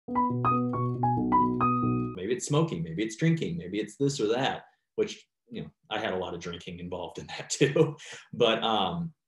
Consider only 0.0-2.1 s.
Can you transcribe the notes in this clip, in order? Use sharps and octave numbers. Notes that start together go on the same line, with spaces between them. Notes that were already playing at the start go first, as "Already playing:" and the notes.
B3
B5
B2
D#6
B3
B2 C#6
B2
G#5
B1
B5
B2
B3 D#6
B1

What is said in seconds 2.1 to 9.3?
Maybe it's smoking, maybe it's drinking, maybe it's this or that, which, you know, I had a lot of drinking involved in that too. but um,